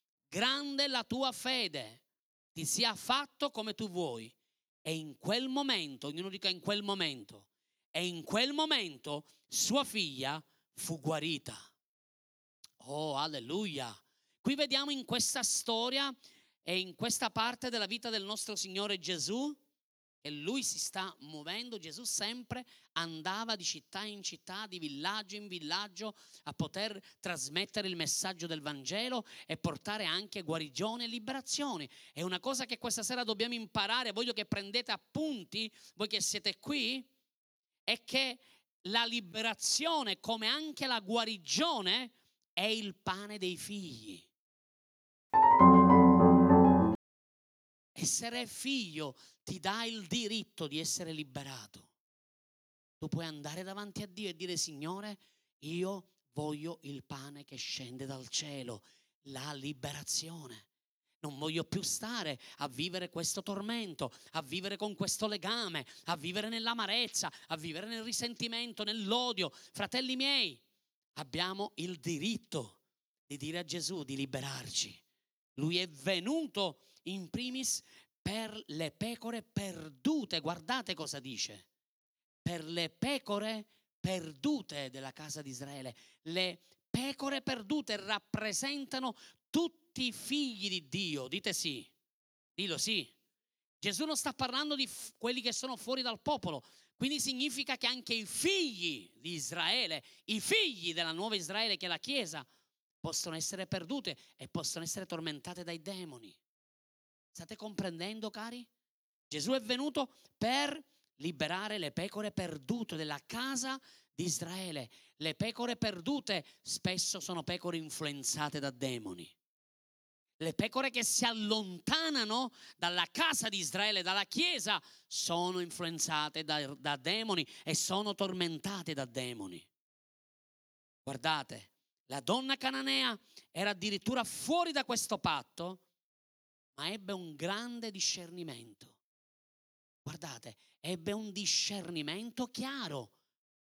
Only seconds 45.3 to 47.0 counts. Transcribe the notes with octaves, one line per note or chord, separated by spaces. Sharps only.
A5
A#5
B5
F2 D3 F#3 C6
C6
F2 D3 F#3 B5
F2 D3 F#3
F2 D3 F#3 A5
G#5
A2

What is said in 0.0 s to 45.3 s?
grande la tua fede, ti sia fatto come tu vuoi. E in quel momento, ognuno dica in quel momento, e in quel momento sua figlia fu guarita. Oh, alleluia. Qui vediamo in questa storia e in questa parte della vita del nostro Signore Gesù e lui si sta muovendo, Gesù sempre andava di città in città, di villaggio in villaggio a poter trasmettere il messaggio del Vangelo e portare anche guarigione e liberazione. È una cosa che questa sera dobbiamo imparare, voglio che prendete appunti, voi che siete qui, è che la liberazione come anche la guarigione è il pane dei figli.